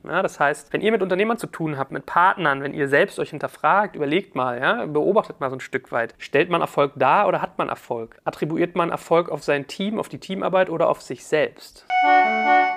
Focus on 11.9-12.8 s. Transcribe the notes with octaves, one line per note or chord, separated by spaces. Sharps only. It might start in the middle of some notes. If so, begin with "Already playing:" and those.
Already playing: F#5
D4 F#4
A3
D4 F#4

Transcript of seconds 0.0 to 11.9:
Ja, das heißt, wenn ihr mit Unternehmern zu tun habt, mit Partnern, wenn ihr selbst euch hinterfragt, überlegt mal, mal, ja, beobachtet mal so ein Stück weit. Stellt man Erfolg dar oder hat man Erfolg? Attribuiert man Erfolg auf sein Team, auf die Teamarbeit oder auf sich selbst?